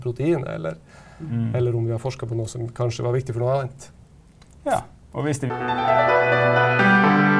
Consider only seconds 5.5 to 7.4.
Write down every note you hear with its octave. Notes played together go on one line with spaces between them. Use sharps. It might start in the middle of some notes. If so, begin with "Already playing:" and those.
Already playing: B2 A4
B2
A5
G5
B3 E5
D5
B2 B4
B2 D5
B3 B4
G3 G4
D3 A4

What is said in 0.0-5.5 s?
proteinet, eller, Mm. eller om vi har forska på noe som kanskje var viktig for noe annet. Ja. Og hvis det